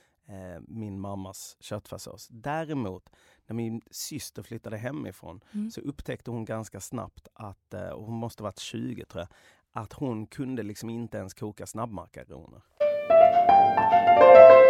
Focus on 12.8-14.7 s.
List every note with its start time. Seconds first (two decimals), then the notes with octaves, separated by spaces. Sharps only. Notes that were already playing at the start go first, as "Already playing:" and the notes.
Already playing: D5
13.10 E5
13.21 F5
13.34 F5
13.49 G5
13.77 A5
13.92 F5
14.07 F5
14.17 D5
14.21 C5
14.28 F5
14.35 E5
14.50 C5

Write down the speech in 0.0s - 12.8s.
eh, min mammas köttfärssås. Däremot, när min syster flyttade hemifrån Mm. så upptäckte hon ganska snabbt att, eh, och hon måste varit 20 tror jag, att hon kunde liksom inte ens koka snabbmakaroner.